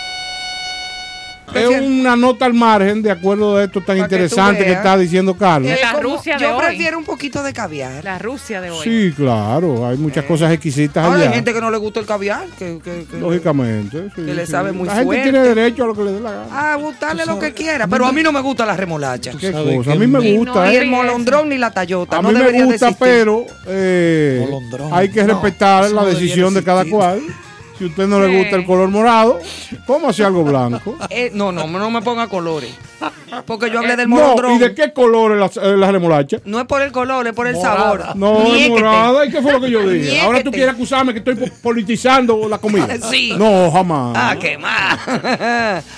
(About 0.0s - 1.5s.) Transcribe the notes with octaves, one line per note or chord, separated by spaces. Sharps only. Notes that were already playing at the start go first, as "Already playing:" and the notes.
Already playing: F#5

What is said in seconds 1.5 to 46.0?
Es- una nota al margen de acuerdo a esto tan Para interesante que está diciendo Carlos. Es La como- Rusia de Yo hoy. prefiero un poquito de caviar. La Rusia de hoy. Sí, claro, hay muchas cosas exquisitas Ahora allá. hay gente que no le gusta el caviar. Que, que- que- Lógicamente. sí, que le sí. sabe muy La gente fuerte. tiene derecho a lo que le dé la gana. a gustarle lo que quiera. Pero a mí no me gusta la remolacha. Qué cosa. A mí me gusta, Ni el molondrón ni la tallota. A no mí me gusta, pero eh, hay que respetar eso la no decisión de cada cual. Si a usted no le gusta el color morado, cómase algo blanco. Eh, no, no, no me ponga colores. Porque yo hablé del No, molondrón. ¿y de qué color es la, eh, la remolacha? No es por el color, es por el Morada. sabor. No, es Ñéquete. morada. ¿Y qué fue lo que yo dije? Ahora tú quieres acusarme que estoy po- politizando la comida. Sí. No, jamás. Ah, qué más.